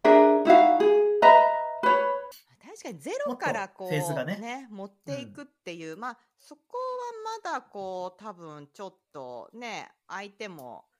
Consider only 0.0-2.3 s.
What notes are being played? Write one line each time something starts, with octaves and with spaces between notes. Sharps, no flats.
D4 G#4 A#4 E5
D#4 E4 F#4 F5
G#4
B4 D#5 E5 A#5
B4 C#5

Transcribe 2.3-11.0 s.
確かにゼロからこう、もっとフェーズがね。ね、持っていくっていう、まあ、そこはまだこう、多分ちょっとね、相手も、